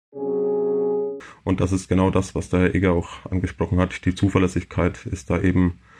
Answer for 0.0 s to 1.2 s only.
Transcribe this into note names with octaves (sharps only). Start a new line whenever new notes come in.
C3 F#3 C#4 G#4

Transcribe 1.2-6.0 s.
Und das ist genau das, was der Herr Egger auch angesprochen hat. Die Zuverlässigkeit ist da eben